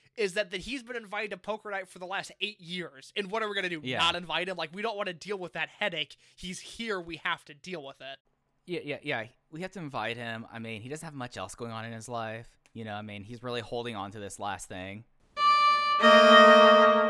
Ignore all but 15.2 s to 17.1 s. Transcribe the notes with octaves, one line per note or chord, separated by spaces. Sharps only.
D5
A3 A#3 D#5